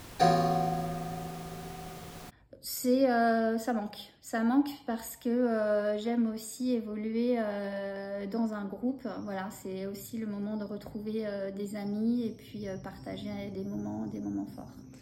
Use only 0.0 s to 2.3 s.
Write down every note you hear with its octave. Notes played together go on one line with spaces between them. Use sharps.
A1 B3 F4 F#4 C#5 G5